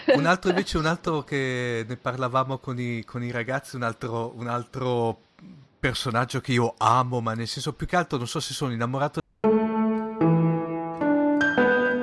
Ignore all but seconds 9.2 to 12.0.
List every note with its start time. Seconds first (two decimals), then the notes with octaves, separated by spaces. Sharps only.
9.44 A3
10.21 E3
11.01 D4
11.41 G6
11.58 B3